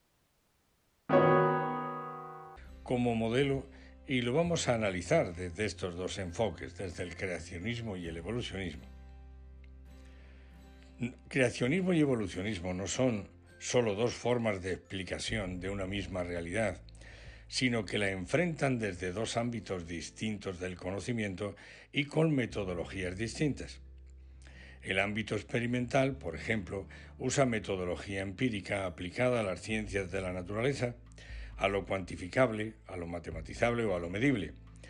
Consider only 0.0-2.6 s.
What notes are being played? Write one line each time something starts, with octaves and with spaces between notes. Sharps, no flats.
D#3 B3 F#4 C#5